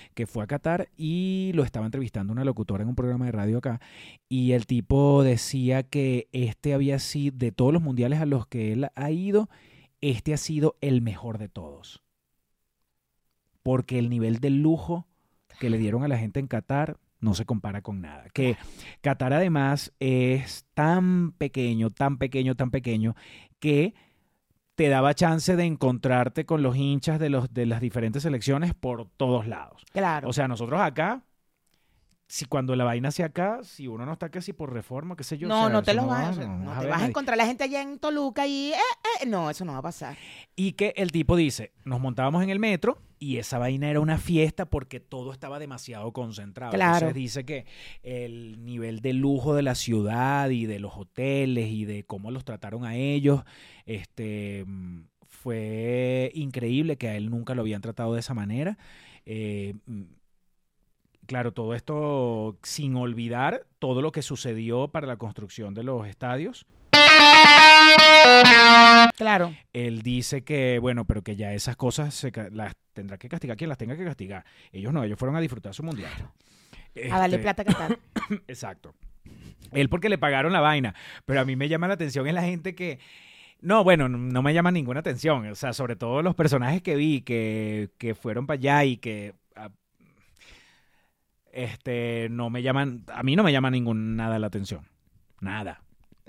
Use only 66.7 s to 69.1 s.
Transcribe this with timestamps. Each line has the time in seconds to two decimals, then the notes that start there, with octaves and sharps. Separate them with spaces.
66.94 D4
67.07 D#4
67.20 D4
67.33 D#4
67.45 D4
67.57 D#4
67.98 D#4
68.24 B3
68.44 B3
68.51 A#3